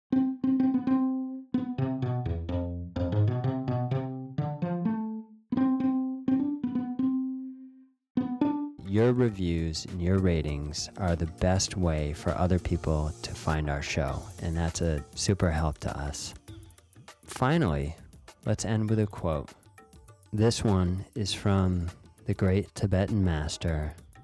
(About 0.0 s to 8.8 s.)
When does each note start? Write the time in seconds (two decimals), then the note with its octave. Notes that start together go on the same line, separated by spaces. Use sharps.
0.12 C4
0.44 C4
0.60 C4
0.74 B3
0.87 C4
1.54 B3
1.78 C3
2.02 B2
2.26 E2
2.49 F2
2.96 F2
3.12 G#2
3.27 B2
3.44 C3
3.68 B2
3.91 C3
4.38 D3
4.62 F3
4.85 A3
5.52 B3
5.57 C4
5.80 C4
6.28 C4
6.39 D4
6.63 B3
6.75 B3
6.99 C4
8.17 B3
8.41 D4